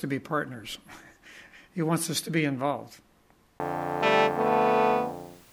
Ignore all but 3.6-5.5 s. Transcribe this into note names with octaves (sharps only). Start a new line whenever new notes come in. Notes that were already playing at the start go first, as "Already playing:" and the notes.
Already playing: F2 D3
G3 A3
A3 B3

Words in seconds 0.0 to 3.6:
to be partners. he wants us to be involved.